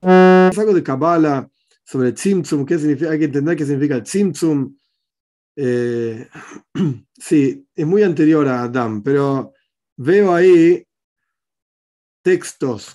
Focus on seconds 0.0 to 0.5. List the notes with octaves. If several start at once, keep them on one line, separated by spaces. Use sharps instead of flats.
F#3